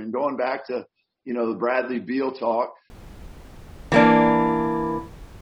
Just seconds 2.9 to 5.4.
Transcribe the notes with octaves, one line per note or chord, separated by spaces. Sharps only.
E3 A#3 D4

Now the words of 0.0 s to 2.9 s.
And going back to, you know, the Bradley Beal talk,